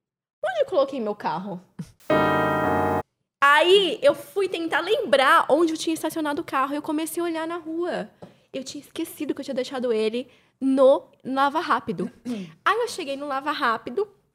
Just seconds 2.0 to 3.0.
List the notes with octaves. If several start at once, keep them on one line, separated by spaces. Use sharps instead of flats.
F#2 D3 G3 A#3 D#4
F#2 D3 G3 A#3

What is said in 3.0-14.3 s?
Aí eu fui tentar lembrar onde eu tinha estacionado o carro. Eu comecei a olhar na rua. Eu tinha esquecido que eu tinha deixado ele no Lava Rápido. Aí eu cheguei no Lava Rápido.